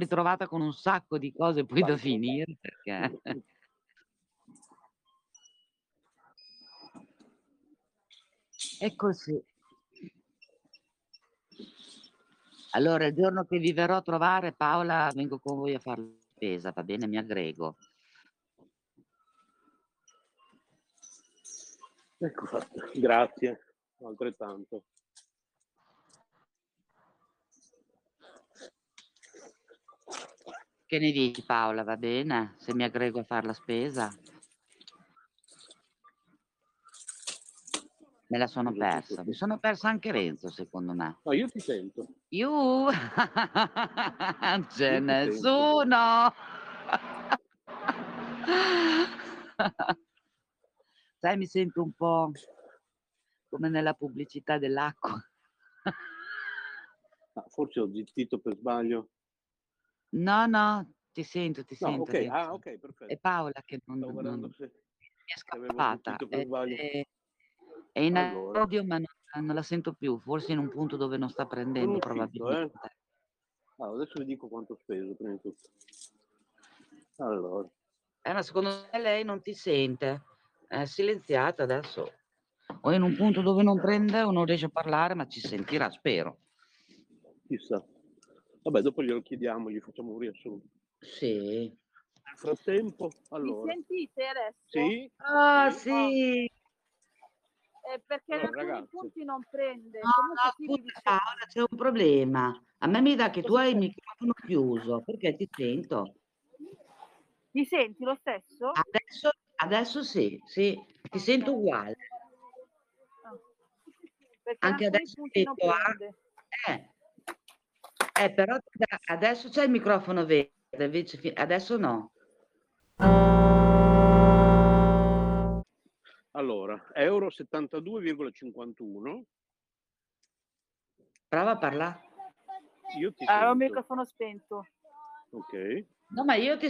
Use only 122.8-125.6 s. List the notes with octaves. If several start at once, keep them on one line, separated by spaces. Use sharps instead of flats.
A#1 G3